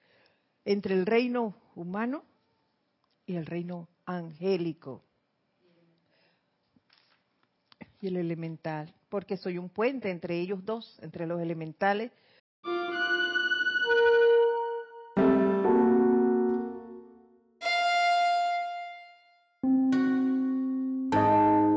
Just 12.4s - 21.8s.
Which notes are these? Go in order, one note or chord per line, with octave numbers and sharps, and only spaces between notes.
F4 D6
F#6
A#4
G3 A3 C4
A#3 F#4 A4
F5
C4
F#4
G#2 D#5 A5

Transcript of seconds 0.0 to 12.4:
Entre el reino humano y el reino angélico. Y el elemental. Porque soy un puente entre ellos dos, entre los elementales